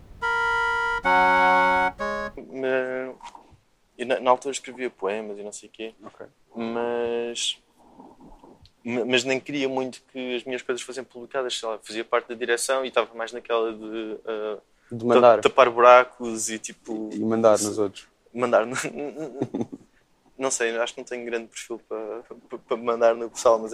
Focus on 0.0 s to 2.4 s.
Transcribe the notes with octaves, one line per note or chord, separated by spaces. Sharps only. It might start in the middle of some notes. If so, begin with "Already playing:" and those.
A#4 B5
F#3 C#4 F#5
G#3 C#5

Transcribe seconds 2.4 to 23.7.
me- e na, na altura escrevia poemas e não sei o quê, mas. Ma- Mas nem queria muito que as minhas coisas fossem publicadas, sei lá, fazia parte da direção e estava mais naquela de eh, De mandar. ta- tapar buracos e tipo. E mandar nos outros. Mandar. Não sei, acho que não tenho grande perfil para, para, para mandar no pessoal, mas